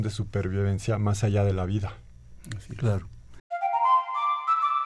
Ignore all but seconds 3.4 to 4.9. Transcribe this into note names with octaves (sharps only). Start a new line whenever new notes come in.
F5
G5
A#5
C6
D6
E6
D6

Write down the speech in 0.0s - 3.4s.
de supervivencia más allá de la vida. claro.